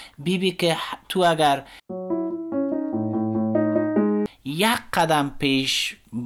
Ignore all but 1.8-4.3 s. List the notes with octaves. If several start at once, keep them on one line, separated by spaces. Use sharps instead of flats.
F#3
E4
E4
C#4
D#4
A2
A2
A2
D#4
D#4
G#3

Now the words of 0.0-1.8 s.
بیبی که تو اگر